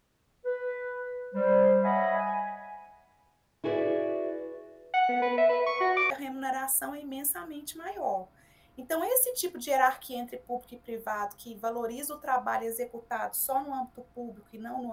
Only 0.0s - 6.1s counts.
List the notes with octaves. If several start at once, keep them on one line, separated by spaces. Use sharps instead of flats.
B4
G3 C5
C#5 D#5 E5 F#5 G#5 B5
G#5
E4 F#4 G#4 B4 C5 D5
F#5
B3
B4
E5
B4
C#6
F#4
D6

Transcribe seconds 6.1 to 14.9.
a remuneração é imensamente maior. Então, esse tipo de hierarquia entre público e privado, que valoriza o trabalho executado só no âmbito público e não no